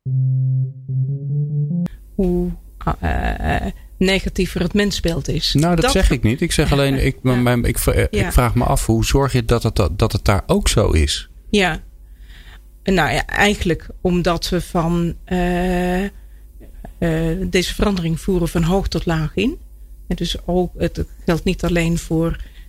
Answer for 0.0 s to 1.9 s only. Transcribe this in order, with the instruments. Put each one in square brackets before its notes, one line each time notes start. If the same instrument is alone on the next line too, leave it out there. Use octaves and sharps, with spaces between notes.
[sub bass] C3
C3
C#3
D3
D3
F3